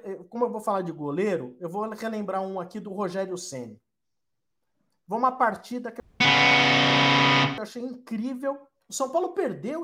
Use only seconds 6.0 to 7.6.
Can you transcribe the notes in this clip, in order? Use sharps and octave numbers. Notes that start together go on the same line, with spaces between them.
C#3 B3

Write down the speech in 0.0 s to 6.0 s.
eh, como eu vou falar de goleiro, eu vou relembrar um aqui do Rogério Ceni. Foi uma partida que